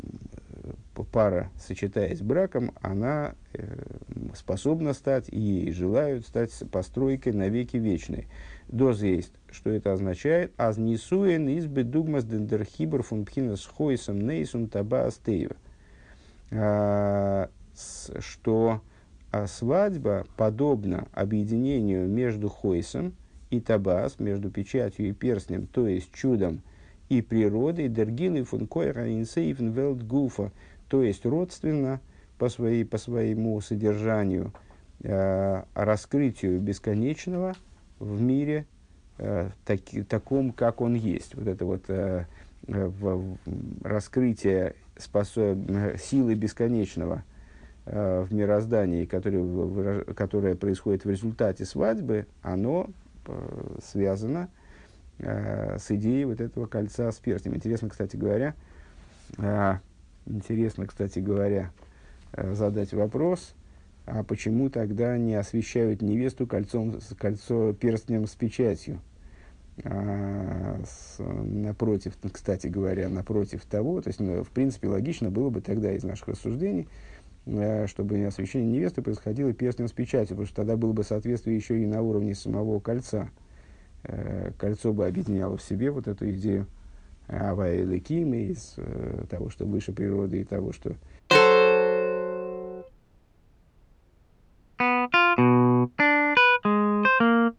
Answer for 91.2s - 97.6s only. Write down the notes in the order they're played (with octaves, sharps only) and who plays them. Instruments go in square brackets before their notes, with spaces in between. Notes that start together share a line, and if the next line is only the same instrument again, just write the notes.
[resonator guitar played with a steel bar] F#3 F#4 A4 [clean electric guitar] C5
[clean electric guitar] B3
F4
B2
D4
B4
G#3
C5
A#3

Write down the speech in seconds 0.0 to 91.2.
пара, сочетаясь браком, она э, способна стать и желают стать постройкой на веки вечной. Доз есть. Что это означает? Аз нисуен из бедугмас дендерхибр фунпхина с хойсом нейсун таба астеева. А, что а свадьба подобна объединению между хойсом и табас, между печатью и перстнем, то есть чудом– и природой, дергилы фун койра инсейфен велт гуфа, то есть родственно по, своей, по своему содержанию, э, раскрытию бесконечного в мире, э, так, таком, как он есть. Вот это вот э, в, в раскрытие способ, силы бесконечного э, в мироздании, которое, которое происходит в результате свадьбы, оно э, связано э, с идеей вот этого кольца с перстнем. Интересно, кстати говоря, э, интересно, кстати говоря, э, задать вопрос, а почему тогда не освещают невесту кольцом, кольцо перстнем с печатью? А, с, напротив, кстати говоря, напротив того, то есть, ну, в принципе, логично было бы тогда из наших рассуждений, э, чтобы освещение невесты происходило перстнем с печатью, потому что тогда было бы соответствие еще и на уровне самого кольца. Э, кольцо бы объединяло в себе вот эту идею Авая Леким из э, того, что выше природы и того, что э,